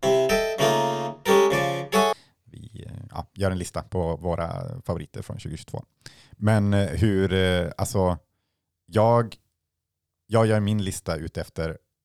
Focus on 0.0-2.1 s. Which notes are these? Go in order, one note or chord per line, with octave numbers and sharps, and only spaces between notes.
C3 E4
A4 D#5 E5 G5
C#3 A3 A#3 D#4 F4 A#4
G#3 C#4 G4 A4 A#4
C#3 F3 D5
G#4 A4 C#5 E5 F#5 G#5